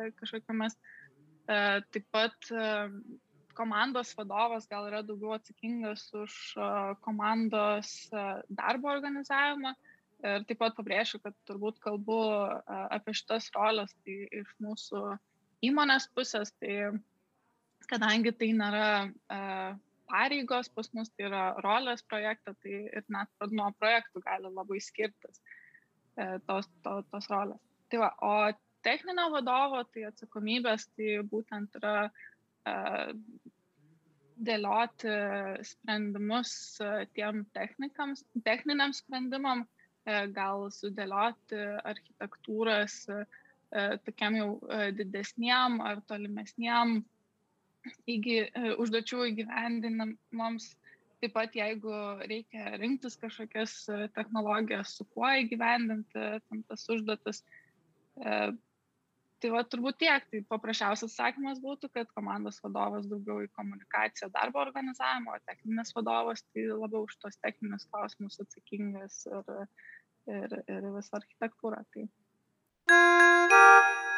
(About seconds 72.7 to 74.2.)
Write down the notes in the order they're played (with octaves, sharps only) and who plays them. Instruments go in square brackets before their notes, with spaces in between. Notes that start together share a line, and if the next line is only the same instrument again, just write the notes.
[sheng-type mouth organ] F4 [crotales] G#6
[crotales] G#6
[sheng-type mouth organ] G4 A#4 [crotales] D#7